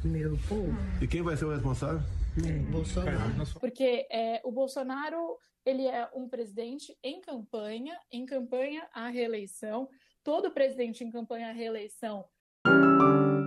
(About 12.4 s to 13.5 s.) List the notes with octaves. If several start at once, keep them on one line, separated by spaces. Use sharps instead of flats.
C#3 E3 G3 C#4 F6
E6
D3 G3 C#4 D6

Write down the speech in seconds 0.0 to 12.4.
Meu povo. E quem vai ser o responsável? É, Bolsonaro. Porque é, o Bolsonaro ele é um presidente em campanha, em campanha à reeleição. Todo presidente em campanha à reeleição